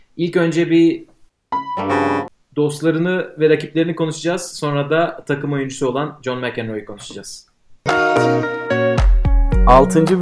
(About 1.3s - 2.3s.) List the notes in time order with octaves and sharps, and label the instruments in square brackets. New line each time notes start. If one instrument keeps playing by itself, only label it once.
[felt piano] B5
[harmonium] G2 [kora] G3 A3 A#3
[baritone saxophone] C#3 [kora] F3 F#4